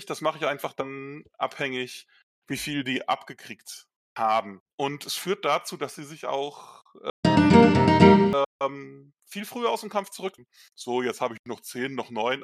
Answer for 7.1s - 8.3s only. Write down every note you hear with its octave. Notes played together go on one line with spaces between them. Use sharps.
C3 D#4
D4
G3 A#3 D#4
D4
C3 D#4
D#4
G3 A#3 D#4